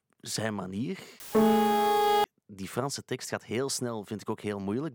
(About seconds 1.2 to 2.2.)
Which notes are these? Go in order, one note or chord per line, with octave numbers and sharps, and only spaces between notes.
A3 G#4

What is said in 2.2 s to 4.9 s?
Die Franse tekst gaat heel snel, vind ik ook heel moeilijk.